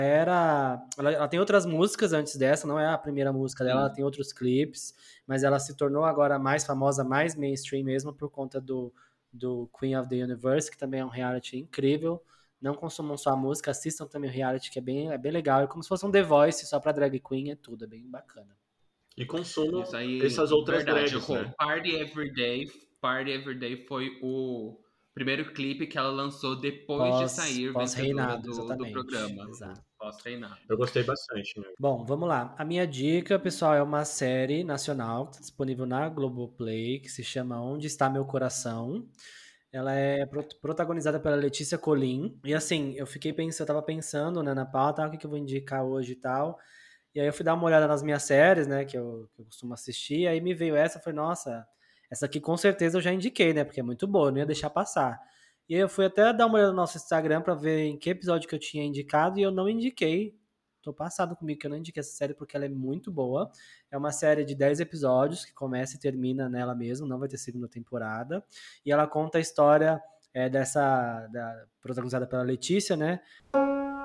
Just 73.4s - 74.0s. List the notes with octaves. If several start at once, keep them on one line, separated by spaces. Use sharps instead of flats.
C#4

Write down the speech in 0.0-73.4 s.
era, ela, ela tem outras músicas antes dessa, não é a primeira música dela, ela tem outros clipes, mas ela se tornou agora mais famosa, mais mainstream mesmo por conta do, do Queen of the Universe, que também é um reality incrível. Não consumam só a música, assistam também o reality, que é bem, é bem legal. É como se fosse um The Voice só pra drag queen, é tudo, é bem bacana. E consumam aí, essas outras verdade, drags, né? Party Everyday, Party Everyday foi o primeiro clipe que ela lançou depois Pós- de sair pós-reinado, vencedora do, do programa. exato. Pós-reinado. Eu gostei bastante, né? Bom, vamos lá. A minha dica, pessoal, é uma série nacional que disponível na Globoplay, que se chama Onde Está Meu Coração. Ela é pro- protagonizada pela Letícia Colim. E assim, eu fiquei pensando, eu tava pensando né, na pauta, ah, o que, que eu vou indicar hoje e tal. E aí eu fui dar uma olhada nas minhas séries, né, que eu, que eu costumo assistir. Aí me veio essa, falei, nossa, essa aqui com certeza eu já indiquei, né, porque é muito boa, eu não ia deixar passar. E aí eu fui até dar uma olhada no nosso Instagram pra ver em que episódio que eu tinha indicado e eu não indiquei. Passado comigo que eu não indiquei essa série porque ela é muito boa. É uma série de 10 episódios que começa e termina nela mesmo, não vai ter segunda temporada. E ela conta a história é, dessa. Da, protagonizada pela Letícia, né?